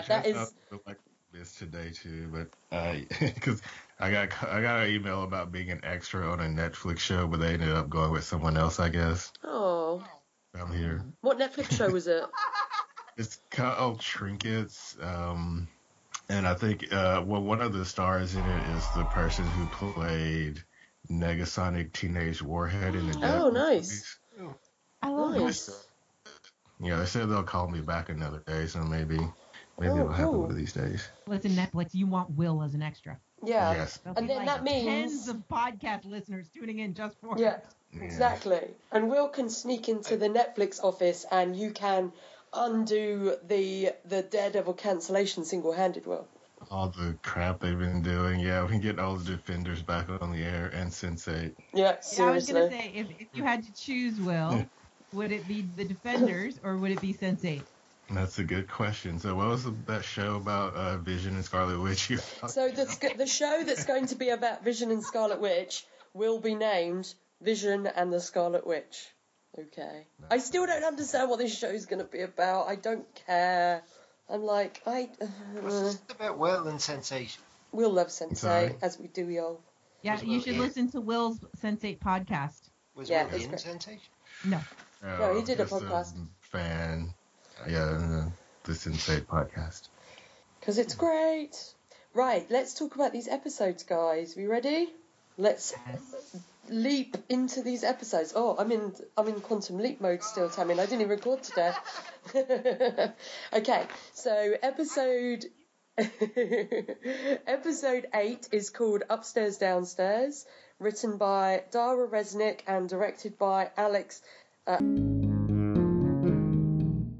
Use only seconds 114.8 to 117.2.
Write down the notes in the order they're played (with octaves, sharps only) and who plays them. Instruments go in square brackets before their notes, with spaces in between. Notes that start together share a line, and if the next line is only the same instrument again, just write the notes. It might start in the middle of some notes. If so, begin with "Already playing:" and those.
Already playing: [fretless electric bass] G#3 C#4
G#1
G#2
G#2
F1 F3 A#3
C#3
F3
F1 D#3 G#3
D#2
A#1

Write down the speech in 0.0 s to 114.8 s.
the that dress is. up like this today too, but I because I got I got an email about being an extra on a Netflix show, but they ended up going with someone else. I guess Oh. I'm here. What Netflix show was it? It's called Trinkets, um, and I think uh, well one of the stars in it is the person who played Negasonic Teenage Warhead in the. Oh, Deadpool nice. movies. I love it. Yeah, they said they'll call me back another day, so maybe maybe Oh, it'll happen cool. one of these days. Listen, Netflix, you want Will as an extra. Yeah. Yes. There'll And then like that means- tens of podcast listeners tuning in just for Yeah. it. Yeah. Exactly. And Will can sneak into the Netflix office and you can undo the the Daredevil cancellation single handed, Will. all the crap they've been doing. Yeah, we can get all the defenders back on the air and Sense8. Yeah, Yeah, I was gonna say if, if you had to choose, Will, would it be the Defenders or would it be Sense Eight? That's a good question. So, what was the, that show about uh, Vision and Scarlet Witch? you So the, the show that's going to be about Vision and Scarlet Witch will be named Vision and the Scarlet Witch. Okay. I still don't understand what this show is going to be about. I don't care. I'm like, I. What's this about Will and Sensation? we'll love Sense8, Sorry. as we do, y'all. Yeah, Was you should in? listen to Will's Sense Eight podcast. Was Yeah, Will that's in great. Sensation? No, No, he did a just podcast. fan. Yeah, this insane podcast. Because it's great. Right, let's talk about these episodes, guys. We ready? Let's leap into these episodes. Oh, I'm in I'm in quantum leap mode still, Tammy. I didn't even record today. okay, so episode episode eight is called Upstairs Downstairs, written by Dara Resnick and directed by Alex. Uh,